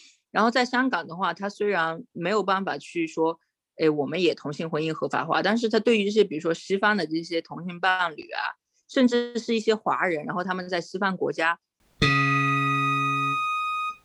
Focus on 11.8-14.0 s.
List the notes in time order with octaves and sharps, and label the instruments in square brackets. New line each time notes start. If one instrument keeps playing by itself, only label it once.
[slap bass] C#3 [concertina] D#6